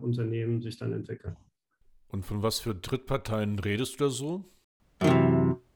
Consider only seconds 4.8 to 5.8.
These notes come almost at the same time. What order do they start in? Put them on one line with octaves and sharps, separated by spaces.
F#2 D#3 C3 E3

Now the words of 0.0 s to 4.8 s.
Unternehmen sich dann entwickeln. Und von was für Drittparteien redest du da so?